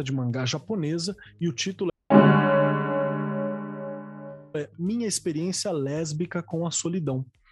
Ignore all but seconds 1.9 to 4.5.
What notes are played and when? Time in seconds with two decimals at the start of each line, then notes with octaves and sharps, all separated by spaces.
2.10 D3 G3 G#3 C#4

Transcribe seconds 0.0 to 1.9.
de mangá japonesa, e o título